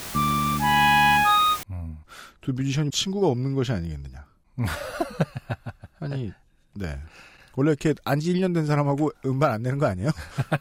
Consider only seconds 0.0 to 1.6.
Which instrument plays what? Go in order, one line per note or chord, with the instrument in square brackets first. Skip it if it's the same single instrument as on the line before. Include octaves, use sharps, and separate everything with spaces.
[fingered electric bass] D2 [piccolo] D6
[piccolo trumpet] G#5 [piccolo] B5
[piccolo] D#6